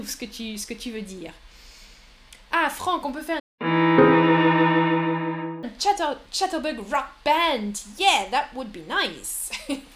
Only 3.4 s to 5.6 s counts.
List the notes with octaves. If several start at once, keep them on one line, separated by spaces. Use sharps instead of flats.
E3 D#4
C4 G#4 C5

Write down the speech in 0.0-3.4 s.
ce que tu veux dire. Ah, Franck, on peut faire